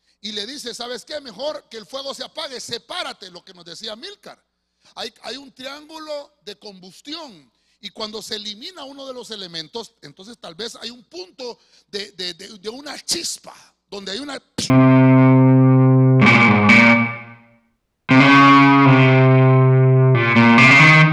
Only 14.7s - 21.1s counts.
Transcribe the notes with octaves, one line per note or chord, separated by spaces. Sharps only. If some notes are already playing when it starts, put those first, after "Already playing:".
Already playing: C3
G#2
A#2
G#2
A#2
C3
C#3
C3
A#2
A#2
C3
C#3
D#3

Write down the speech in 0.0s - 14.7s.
y le dice, ¿sabes qué? Mejor que el fuego se apague, sepárate, lo que nos decía Milcar. Hay, un triángulo de combustión y cuando se elimina uno de los elementos, entonces tal vez hay un punto de, de una chispa, donde hay una,